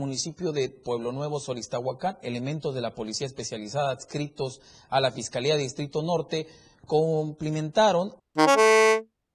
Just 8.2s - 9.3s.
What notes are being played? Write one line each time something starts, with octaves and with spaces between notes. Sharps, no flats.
D#3
C#4
A3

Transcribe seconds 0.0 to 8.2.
municipio de Pueblo Nuevo, Solistahuacán, elementos de la Policía Especializada adscritos a la Fiscalía Distrito Norte complementaron